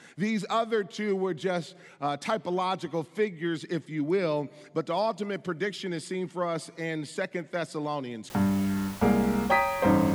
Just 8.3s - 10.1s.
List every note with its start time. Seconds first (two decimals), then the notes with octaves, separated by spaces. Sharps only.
8.35 G2
9.01 C2 G#3 A#3
9.50 C#5 G5 A#5 D#6 B6
9.82 A1 G2 D#4 C5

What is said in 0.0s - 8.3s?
These other two were just uh, typological figures, if you will, but the ultimate prediction is seen for us in Second Thessalonians.